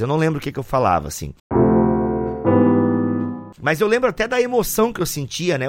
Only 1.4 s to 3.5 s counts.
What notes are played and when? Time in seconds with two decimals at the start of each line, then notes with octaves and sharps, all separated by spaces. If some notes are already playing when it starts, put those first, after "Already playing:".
1.51 D2 C3 F3 A3
2.44 G#2 E3 G3 B3